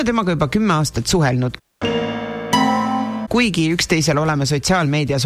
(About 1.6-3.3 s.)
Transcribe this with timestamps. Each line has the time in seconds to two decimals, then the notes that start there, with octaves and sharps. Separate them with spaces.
1.82 A1 A#3 F7
2.53 A3 C4 B5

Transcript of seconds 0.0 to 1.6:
temaga juba kümme aastat suhelnud,